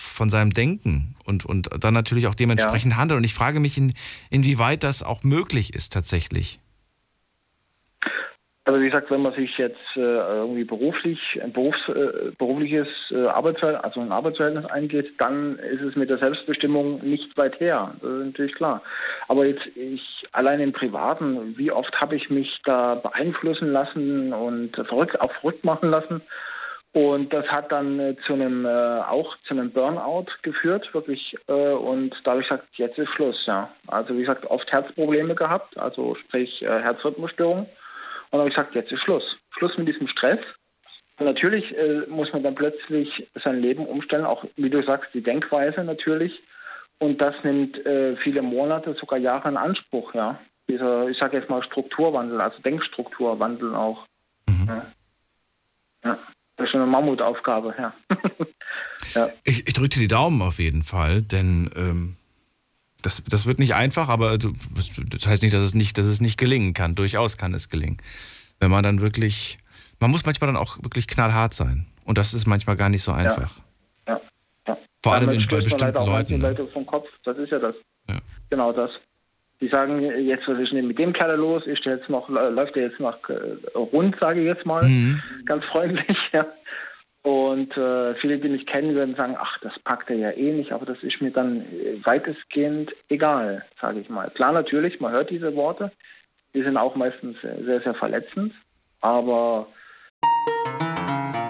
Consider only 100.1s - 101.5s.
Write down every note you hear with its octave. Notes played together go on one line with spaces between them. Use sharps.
A#5
A#4
C3
E3
F2
C#3
A#2